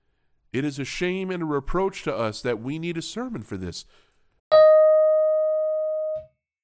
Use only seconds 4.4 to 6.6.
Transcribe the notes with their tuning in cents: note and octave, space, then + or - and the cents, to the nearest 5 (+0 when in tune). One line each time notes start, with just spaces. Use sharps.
D#5 +0